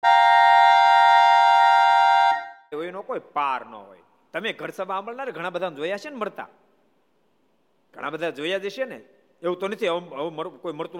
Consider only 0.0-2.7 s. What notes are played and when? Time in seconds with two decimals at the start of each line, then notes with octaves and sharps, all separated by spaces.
0.04 F5 G5 A#5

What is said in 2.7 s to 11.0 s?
હોય નો કોઈ પાર ન હોય. તમે ઘર સભા સાંભળનાર ઘણા બધા જોયા છે ને મળતા ઘણા બધા જોયા જશે ને? એવું તો નથી, હવે કોઈ મળતું